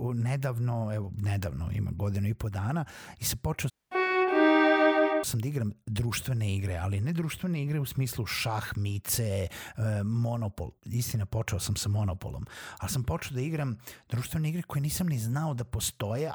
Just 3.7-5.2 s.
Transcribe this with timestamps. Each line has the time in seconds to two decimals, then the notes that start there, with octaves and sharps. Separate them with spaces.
3.93 F#4
4.31 D#4 G4